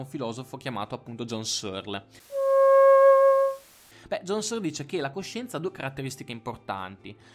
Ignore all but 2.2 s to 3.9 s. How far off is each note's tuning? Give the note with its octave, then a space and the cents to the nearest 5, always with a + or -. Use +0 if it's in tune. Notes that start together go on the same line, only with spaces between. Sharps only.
C#5 -35